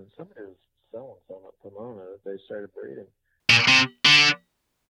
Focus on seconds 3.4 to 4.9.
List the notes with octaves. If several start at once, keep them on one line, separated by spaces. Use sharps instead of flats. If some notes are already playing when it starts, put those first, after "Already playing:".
A#2
C3
D3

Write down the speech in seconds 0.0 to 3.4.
And somebody was selling some at Pomona that they started breeding.